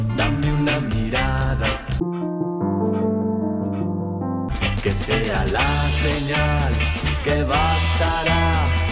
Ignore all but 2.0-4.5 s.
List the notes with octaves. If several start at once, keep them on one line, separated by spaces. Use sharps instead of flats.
F3
D#4
F3
G2
A3
A3
A3
D#4
G2
F3
G2
C4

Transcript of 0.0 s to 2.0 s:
dame una mirada,